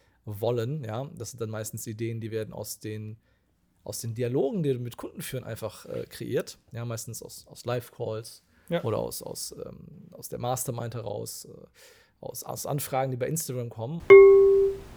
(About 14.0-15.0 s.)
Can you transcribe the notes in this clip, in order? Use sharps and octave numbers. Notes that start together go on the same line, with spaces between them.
G4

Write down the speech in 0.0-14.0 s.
wollen. Ja, das sind dann meistens Ideen, die werden aus den, aus den Dialogen, die wir mit Kunden führen, einfach äh, kreiert. Ja, meistens aus, aus Live-Calls ja. oder aus, aus, ähm, aus der Mastermind heraus, äh, aus, aus Anfragen, die bei Instagram kommen.